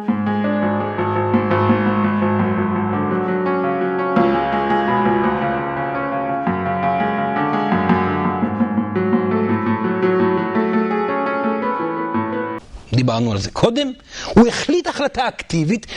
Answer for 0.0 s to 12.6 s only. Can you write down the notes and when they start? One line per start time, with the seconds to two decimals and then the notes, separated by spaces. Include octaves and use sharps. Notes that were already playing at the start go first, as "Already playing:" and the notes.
Already playing: G#3
0.08 G#2
0.26 G#3
0.44 D4
0.62 G#1
0.80 G#3
0.98 G#1
1.15 G#1
1.34 G#2
1.51 G#1
1.69 G#2
1.86 G#2
2.04 G#1
2.22 G#1
2.39 F#2
2.58 G#1
2.75 G#1
2.93 D3
3.11 F#3
3.28 F#3
3.46 C#4
3.64 C#3
3.81 F#3
3.99 C#4
4.16 C#2
4.34 G#3
4.52 G#3
4.70 G#3
4.88 B2
5.05 C#2
5.24 D2
5.41 C#3
5.58 C#3
5.77 C#3
5.95 C#4
6.12 C#3
6.29 C#3
6.47 F#2
6.66 C#3
6.83 C#3
7.00 G#3
7.18 C#3
7.36 D3
7.53 G#3
7.72 F#2
7.89 F#2
8.06 D3
8.25 F#2
8.42 G#2
8.60 G#2
8.77 G#2
8.95 F#3
9.13 G#2
9.31 A3
9.49 A2
9.66 A2
9.84 F#3
10.02 F#3
10.20 A2
10.37 F#3
10.55 A3
10.73 A3
10.91 G#4
11.08 C#4
11.26 C#4
11.44 A3
11.62 B3
11.79 E3
11.97 B3
12.14 A2
12.33 B3